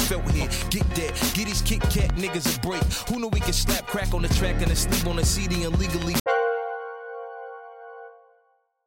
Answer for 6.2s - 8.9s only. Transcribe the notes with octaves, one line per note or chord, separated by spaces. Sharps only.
A#4 C5 F5 G5 C#6 F#6